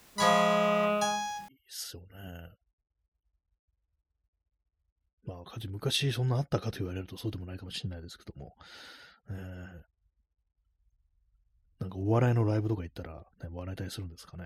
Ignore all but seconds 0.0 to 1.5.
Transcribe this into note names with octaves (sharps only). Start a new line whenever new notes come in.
F3 G#3 C#5 B5
G#5